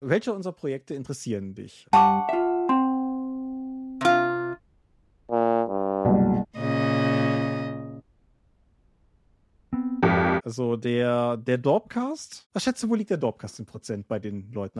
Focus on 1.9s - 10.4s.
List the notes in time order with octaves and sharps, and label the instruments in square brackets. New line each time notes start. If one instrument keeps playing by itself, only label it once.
[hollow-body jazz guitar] G2 [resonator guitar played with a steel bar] F#5 [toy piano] A5 C#6 D6
[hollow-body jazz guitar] F4 E5
[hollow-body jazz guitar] C4 [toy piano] C6
[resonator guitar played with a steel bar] C3 F4
[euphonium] A#2
G2
[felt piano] F#1 C2 B2
[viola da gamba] A#2 C#3 D#5
[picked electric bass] B3 C4
[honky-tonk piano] G#1 F2 G4 [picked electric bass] F3